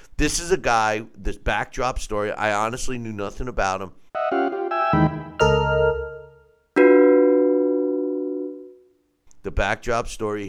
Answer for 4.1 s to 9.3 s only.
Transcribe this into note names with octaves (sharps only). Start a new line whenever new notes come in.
D#5 E5 F#5
C#4 F4 G4 F5 F#5
F4 G4
E5 G5 G#5 E6
D#2 D#3 E3 G#3 G5 B5
C#2 A4 A#4 D#5 F6
D4 F4 F#4 B4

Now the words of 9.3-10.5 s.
the backdrop story.